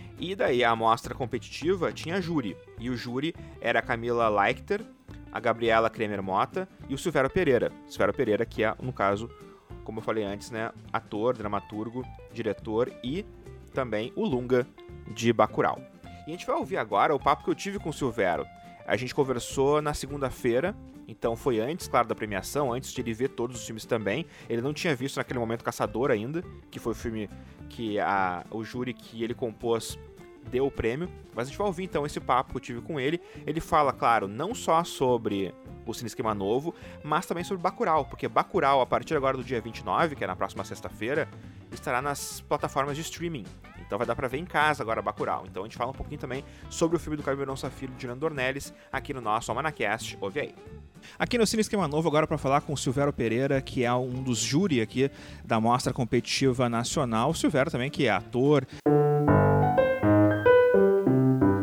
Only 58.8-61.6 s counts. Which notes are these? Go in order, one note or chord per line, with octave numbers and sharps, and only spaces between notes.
D3
G1
F#5
C5
G#2
G6
B4
G3
C3
G2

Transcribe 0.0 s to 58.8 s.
E daí a mostra competitiva tinha júri, e o júri era a Camila Leichter, a Gabriela Kremer Mota e o Silvério Pereira. Silvério Pereira, que é, no caso, como eu falei antes, né, ator, dramaturgo, diretor e também o Lunga de Bacurau. E a gente vai ouvir agora o papo que eu tive com o Silvero. A gente conversou na segunda-feira, então foi antes, claro, da premiação, antes de ele ver todos os filmes também. Ele não tinha visto naquele momento Caçador ainda, que foi o filme que a, o júri que ele compôs deu o prêmio. Mas a gente vai ouvir então esse papo que eu tive com ele. Ele fala, claro, não só sobre o Cine Esquema Novo, mas também sobre Bacurau, porque Bacurau, a partir agora do dia 29, que é na próxima sexta-feira, estará nas plataformas de streaming. Então vai dar para ver em casa agora Bacurau. Então a gente fala um pouquinho também sobre o filme do Caio Safiro de Juliano Dornelles aqui no nosso Almanacast. Ouve aí. Aqui no Cine Esquema Novo, agora para falar com o Silvério Pereira, que é um dos júri aqui da Mostra Competitiva Nacional. O Silvério também, que é ator,